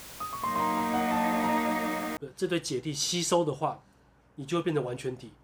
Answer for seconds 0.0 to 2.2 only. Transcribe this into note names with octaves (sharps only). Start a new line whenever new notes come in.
D#6
C#6
F#3 A#3 D#4 C6
C6
A#5
A#5
F#5
A5
A#5